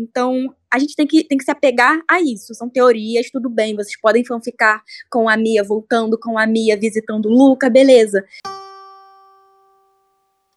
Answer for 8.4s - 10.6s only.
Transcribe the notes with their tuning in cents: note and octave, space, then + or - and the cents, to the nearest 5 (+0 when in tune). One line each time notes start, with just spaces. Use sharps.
G4 -15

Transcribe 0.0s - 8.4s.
Então a gente tem que, tem que se apegar a isso. São teorias, tudo bem. Vocês podem ficar com a Mia voltando, com a Mia visitando o Luca, beleza.